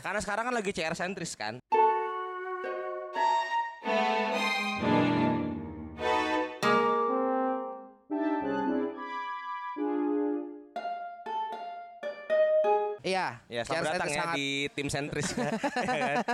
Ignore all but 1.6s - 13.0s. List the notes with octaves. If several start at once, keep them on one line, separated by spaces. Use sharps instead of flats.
F#4 A4 A5
C5 D#5
C#5 E5 A5 A#5
G#3 A3 B3 A4
G#3 G5 C6 D#6
F#2 B2 E3 G#3 A#3 D4
D#2
D#4 F#4 A4 B4
G#3 A#3
C4
D4 D#4 G4 E5 G5 A5
C2 C#4 G#4 C5 A5 F#6
C4 D4 E4 G#4 D5
B5 D6 G#6
D4 F4 G#4
F5
A4
F5
D5
D#5
G#4